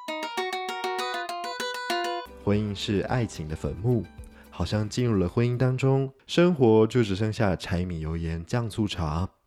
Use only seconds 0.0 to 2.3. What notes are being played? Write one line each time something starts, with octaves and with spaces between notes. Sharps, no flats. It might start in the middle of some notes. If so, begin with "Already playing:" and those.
Already playing: B5
D#4
A#4
F#4 C#6
F#4
A#4
F#4
B4 D#6
F4
F4
B4
B4
B4
F4
B4